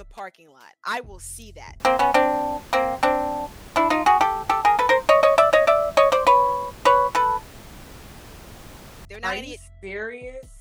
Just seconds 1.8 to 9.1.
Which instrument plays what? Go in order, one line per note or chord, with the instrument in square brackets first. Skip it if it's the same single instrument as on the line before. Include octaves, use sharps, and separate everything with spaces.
[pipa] A#3 C4
B3 C#4
C4 D4
A#3 C4
C4 D4
D4 E4
D#4 F4
F#4 G#4
G4 A4
G4 A4
G#4 A#4
A4 B4
A#4 C5
C#5 D#5
C#5 D#5
D5 E5
C#5 D#5
D5 E5
C#5 D#5
C5 D5
B4 C#5
B4 C#5
A4 B4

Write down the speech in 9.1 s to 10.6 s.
They're not Are you serious?